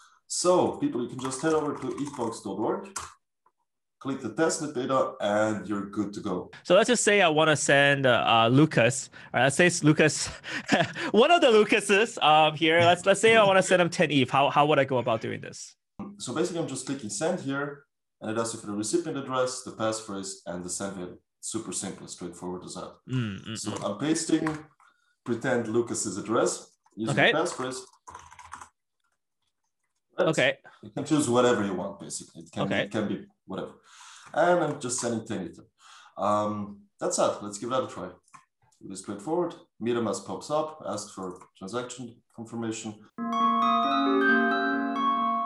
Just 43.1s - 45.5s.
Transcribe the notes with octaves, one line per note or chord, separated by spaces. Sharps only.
A#3
C#6
A#3
A#3 D#6
C#4 D#6
E6
G4
G6
A#3
C#4 E6
A#3
A#3 C#6
A#3